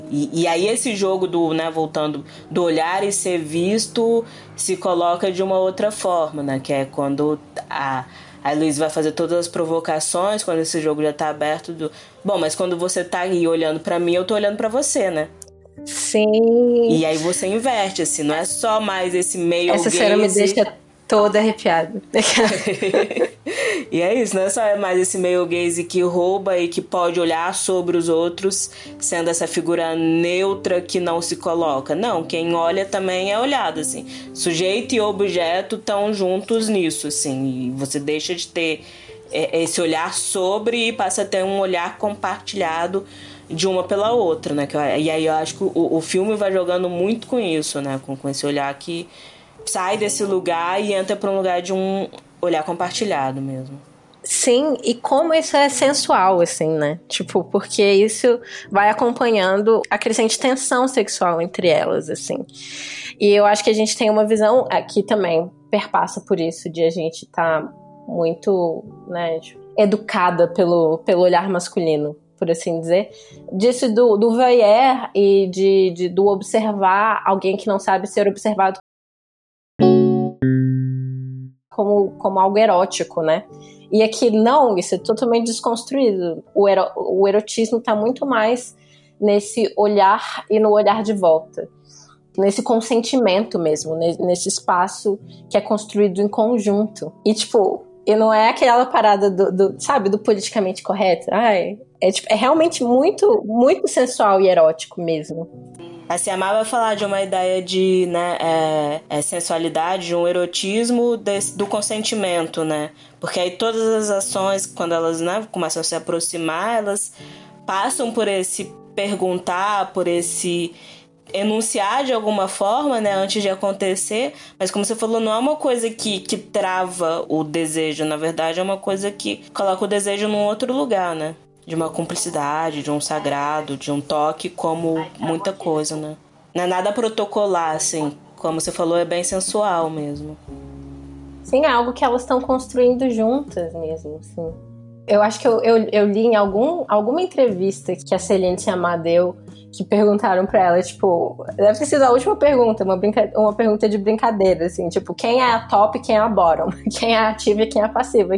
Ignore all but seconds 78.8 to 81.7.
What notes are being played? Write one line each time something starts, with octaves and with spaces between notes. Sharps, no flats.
C#3 A3 C#4 F#4
C3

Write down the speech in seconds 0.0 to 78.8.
E, e aí esse jogo do, né, voltando, do olhar e ser visto se coloca de uma outra forma, né? Que é quando a, a Luiz vai fazer todas as provocações, quando esse jogo já tá aberto. Do, Bom, mas quando você tá aí olhando para mim, eu tô olhando para você, né? Sim. E aí você inverte, assim, não é só mais esse meio. Essa cena me deixa toda arrepiada. e é isso, não é só mais esse meio gaze que rouba e que pode olhar sobre os outros, sendo essa figura neutra que não se coloca. Não, quem olha também é olhado, assim. Sujeito e objeto estão juntos nisso, assim. E você deixa de ter é, esse olhar sobre e passa a ter um olhar compartilhado de uma pela outra, né? E aí eu acho que o, o filme vai jogando muito com isso, né? Com, com esse olhar que sai desse lugar e entra para um lugar de um olhar compartilhado mesmo. Sim, e como isso é sensual, assim, né? Tipo, porque isso vai acompanhando a crescente tensão sexual entre elas, assim. E eu acho que a gente tem uma visão aqui também perpassa por isso, de a gente estar tá muito, né, tipo, educada pelo, pelo olhar masculino por assim dizer, disso do, do voyeur e de, de, do observar alguém que não sabe ser observado